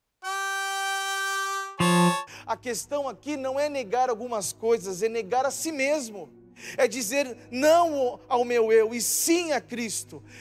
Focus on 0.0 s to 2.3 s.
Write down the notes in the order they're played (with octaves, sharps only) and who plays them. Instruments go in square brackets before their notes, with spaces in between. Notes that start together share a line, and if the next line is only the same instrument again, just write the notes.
[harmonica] G4 G5
[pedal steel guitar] F3 [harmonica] C#5 A5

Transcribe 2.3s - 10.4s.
A questão aqui não é negar algumas coisas, é negar a si mesmo. É dizer não ao meu eu e sim a Cristo.